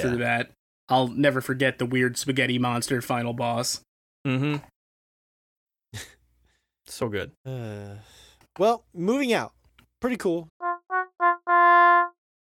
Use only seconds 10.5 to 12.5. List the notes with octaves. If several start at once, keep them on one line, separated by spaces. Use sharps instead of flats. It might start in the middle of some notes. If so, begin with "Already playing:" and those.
F4
F#4
F4
F4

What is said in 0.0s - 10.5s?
through that. I'll never forget the weird spaghetti monster final boss. Mm-hmm. so good. Uh, well, moving out. Pretty cool.